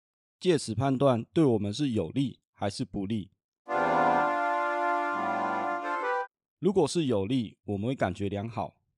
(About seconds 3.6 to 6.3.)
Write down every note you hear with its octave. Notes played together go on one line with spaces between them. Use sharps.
E2 C3 G3 B3 D4 F4
A2 G3 B3
A4 C5
G4 B4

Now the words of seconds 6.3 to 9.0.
如果是有利，我们会感觉良好；